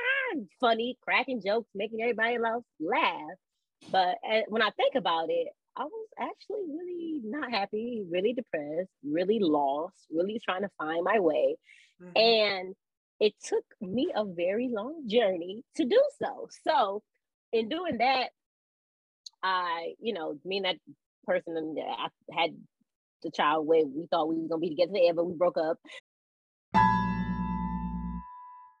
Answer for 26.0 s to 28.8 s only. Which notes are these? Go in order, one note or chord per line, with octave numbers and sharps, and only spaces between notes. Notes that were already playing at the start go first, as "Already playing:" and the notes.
A#1 F#3 G3 A5 B5 G#6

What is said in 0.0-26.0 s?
funny, cracking jokes, making everybody else laugh. But uh, when I think about it, I was actually really not happy, really depressed, really lost, really trying to find my way. Mm-hmm. And it took me a very long journey to do so. So, in doing that, I, you know, me and that person I had the child where we thought we were gonna be together forever, but we broke up.